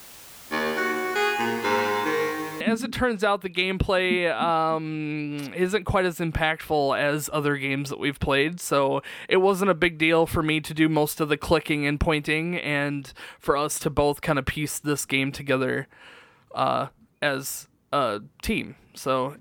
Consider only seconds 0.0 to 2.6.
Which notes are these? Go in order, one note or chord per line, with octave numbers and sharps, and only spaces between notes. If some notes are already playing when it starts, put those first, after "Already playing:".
D#2
F#4
G#4
A#2
G#2
D#3
D#3